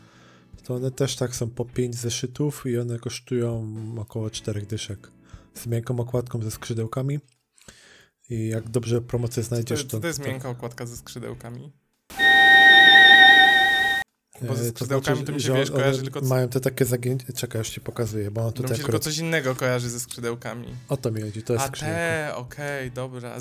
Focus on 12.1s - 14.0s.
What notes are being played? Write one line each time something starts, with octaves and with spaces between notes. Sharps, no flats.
G5 A#6